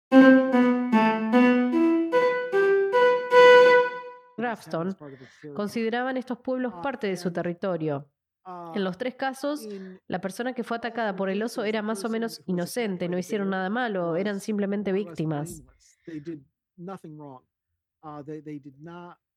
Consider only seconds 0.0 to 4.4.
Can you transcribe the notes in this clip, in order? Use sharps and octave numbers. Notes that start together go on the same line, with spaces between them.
C4
B3
A3
B3
E4
B4
G4
B4
B4